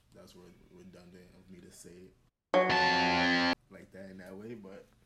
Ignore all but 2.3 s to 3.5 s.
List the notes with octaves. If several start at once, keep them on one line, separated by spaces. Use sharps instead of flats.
F#3
F2 A5